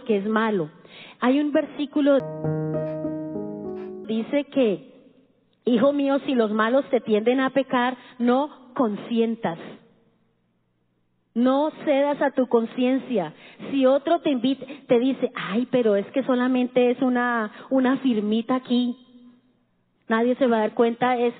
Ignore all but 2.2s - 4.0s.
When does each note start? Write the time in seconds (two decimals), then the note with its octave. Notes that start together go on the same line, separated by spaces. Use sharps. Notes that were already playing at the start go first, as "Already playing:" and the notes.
Already playing: D#3 D#4
2.44 D#3
2.74 D#4
3.04 D#4
3.35 G#3
3.64 F#4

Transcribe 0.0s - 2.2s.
que es malo. Hay un versículo